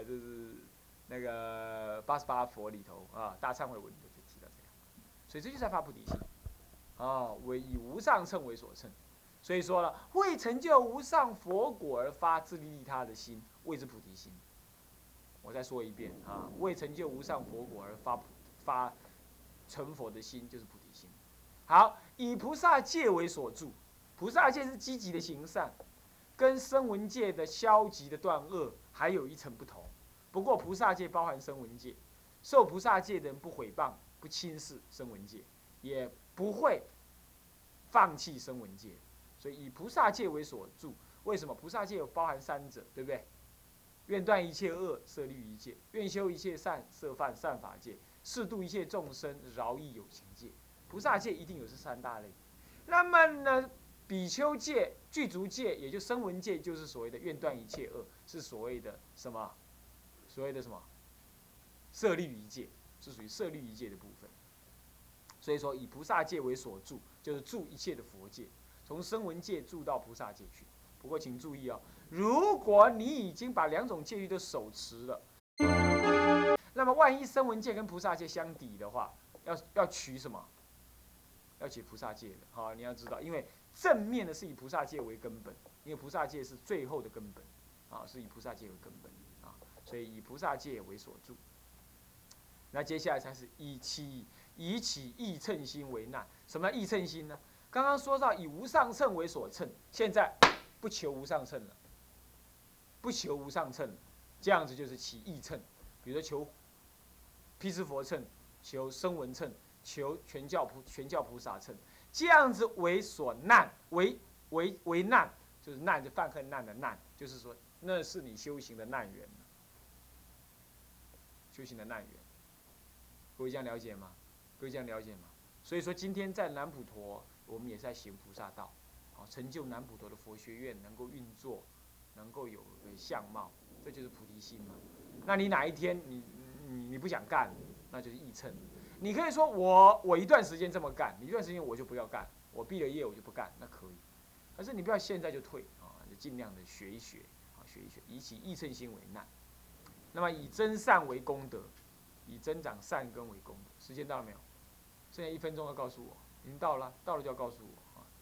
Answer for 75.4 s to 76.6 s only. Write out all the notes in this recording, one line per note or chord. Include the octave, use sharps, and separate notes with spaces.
F2 D4 C7
D4 G#4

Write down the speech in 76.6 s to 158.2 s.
那么万一声闻戒跟菩萨戒相抵的话，要要取什么？要取菩萨戒的。好，你要知道，因为正面的是以菩萨戒为根本，因为菩萨戒是最后的根本，啊，是以菩萨戒为根本。啊所以以菩萨戒为所住，那接下来才是以起以起意称心为难。什么意称心呢？刚刚说到以无上乘为所称，现在不求无上乘了，不求无上乘了，这样子就是起意称。比如说求毗湿佛称，求声闻乘，求全教菩全教菩萨乘，这样子为所难，为为为难，就是难就犯恨难的难，就是说那是你修行的难缘。修行的难缘，各位这样了解吗？各位这样了解吗？所以说，今天在南普陀，我们也在行菩萨道，好成就南普陀的佛学院能够运作，能够有个相貌，这就是菩提心嘛。那你哪一天你你你不想干，那就是义称。你可以说我我一段时间这么干，一段时间我就不要干，我毕了业我就不干，那可以。可是你不要现在就退啊，就尽量的学一学啊，学一学，以起义称心为难。那么以增善为功德，以增长善根为功德。时间到了没有？剩下一分钟要告诉我，已经到了，到了就要告诉我啊，